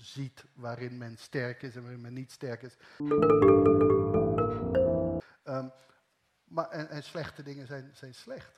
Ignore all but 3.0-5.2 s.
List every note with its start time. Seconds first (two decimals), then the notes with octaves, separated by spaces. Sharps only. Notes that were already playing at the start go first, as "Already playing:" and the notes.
Already playing: D3
3.11 A4
3.17 A1
3.22 A#4
3.30 A4
3.41 G2 G4
3.48 A4
3.66 A1 A4
3.81 A4
3.90 D3 G4
4.14 A1 A4
4.38 A#3 A#4
4.62 F2
4.75 C5
4.86 E3